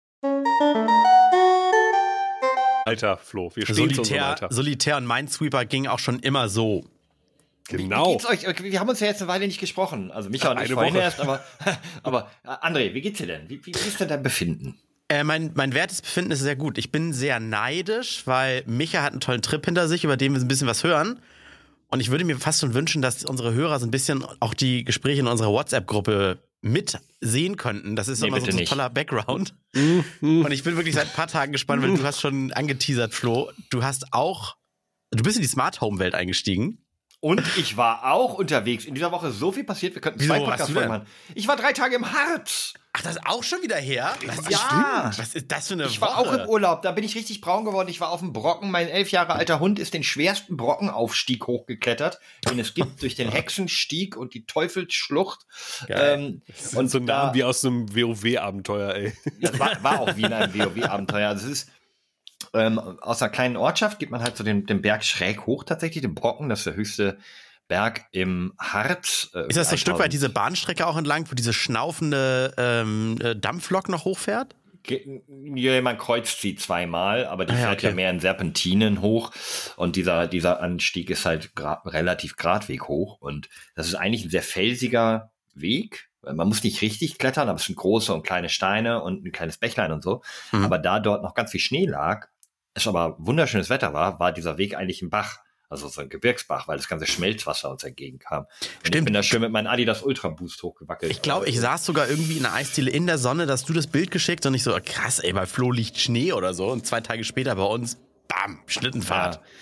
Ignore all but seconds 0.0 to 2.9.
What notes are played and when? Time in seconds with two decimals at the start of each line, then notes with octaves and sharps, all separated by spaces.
0.24 C#4
0.45 A#5
0.60 D4
0.75 A3
0.88 A#5
1.05 F#5
1.32 F#4
1.72 A4
1.93 G5
2.42 C5
2.57 G5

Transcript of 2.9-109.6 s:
Alter, Flo. Wir stehen zu unserem Solitär, Alter. Solitär und Minesweeper ging auch schon immer so. Wie Genau. geht's euch? Wir haben uns ja jetzt eine Weile nicht gesprochen. Also Micha und ich Eine vorhin Woche. erst, aber, aber äh, André, wie geht's dir denn? Wie, wie, wie ist denn dein Befinden? Äh, mein, mein wertes Befinden ist sehr gut. Ich bin sehr neidisch, weil Micha hat einen tollen Trip hinter sich, über den wir ein bisschen was hören. Und ich würde mir fast schon wünschen, dass unsere Hörer so ein bisschen auch die Gespräche in unserer WhatsApp-Gruppe mit sehen könnten. Das ist Nee, immer so ein nicht. toller Background. Und ich bin wirklich seit ein paar Tagen gespannt, weil du hast schon angeteasert, Flo. Du hast auch, du bist in die Smart Home Welt eingestiegen. Und ich war auch unterwegs. In dieser Woche ist so viel passiert, wir könnten Wieso, zwei was Podcasts machen. Ich war drei Tage im Harz. Ach, das ist auch schon wieder her? Was, Ja. stimmt. Was ist das für eine Ich war Woche? auch im Urlaub, da bin ich richtig braun geworden. Ich war auf dem Brocken. Mein elf Jahre alter Hund ist den schwersten Brockenaufstieg hochgeklettert, den es gibt, durch den Hexenstieg und die Teufelsschlucht. Ähm, Und so da- Namen wie aus einem WoW-Abenteuer, ey. Das war, war auch wie in einem WoW-Abenteuer. Also es ist ähm, aus einer kleinen Ortschaft geht man halt so den, den Berg schräg hoch tatsächlich, den Brocken, das ist der höchste Berg im Harz. Äh, Ist das so ein Stück 3000 weit diese Bahnstrecke auch entlang, wo diese schnaufende ähm, äh, Dampflok noch hochfährt? Ja, man kreuzt sie zweimal, aber die Ah ja, fährt ja okay. mehr in Serpentinen hoch und dieser, dieser Anstieg ist halt gra relativ geradweg hoch und das ist eigentlich ein sehr felsiger Weg. Man muss nicht richtig klettern, aber es sind große und kleine Steine und ein kleines Bächlein und so. Mhm. Aber da dort noch ganz viel Schnee lag, es aber wunderschönes Wetter war, war dieser Weg eigentlich ein Bach. Also so ein Gebirgsbach, weil das ganze Schmelzwasser uns entgegenkam. Und ich Stimmt. bin da schön mit meinem Adidas Ultra Boost hochgewackelt. Ich glaube, ich saß sogar irgendwie in der Eisdiele in der Sonne, dass du das Bild geschickt und ich so, krass, ey, bei Flo liegt Schnee oder so. Und zwei Tage später bei uns, bam, Schlittenfahrt.